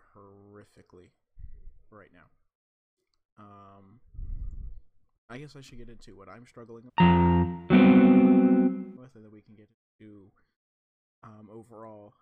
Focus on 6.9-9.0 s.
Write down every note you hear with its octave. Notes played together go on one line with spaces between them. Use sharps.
F2 F3 A#5
F#3 G3 B3 C4